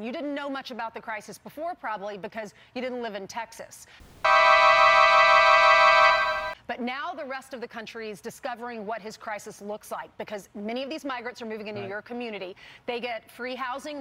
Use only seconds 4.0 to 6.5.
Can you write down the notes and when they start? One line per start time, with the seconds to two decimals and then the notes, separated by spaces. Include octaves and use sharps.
4.25 D#5 E5 G5 B5 C#6 D6